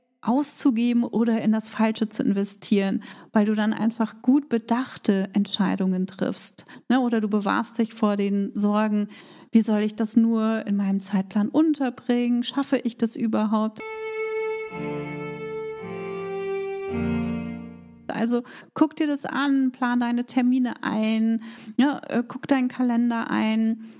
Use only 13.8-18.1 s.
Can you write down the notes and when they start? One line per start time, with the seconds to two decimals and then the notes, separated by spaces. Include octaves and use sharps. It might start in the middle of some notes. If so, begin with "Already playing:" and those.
Already playing: A4
14.69 D2 D3 F3 A4
15.79 A2 F3 G4
16.88 F2 D3 F3 A#3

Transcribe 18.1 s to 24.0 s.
Also guck dir das an, plan deine Termine ein, ja, äh, guck deinen Kalender ein.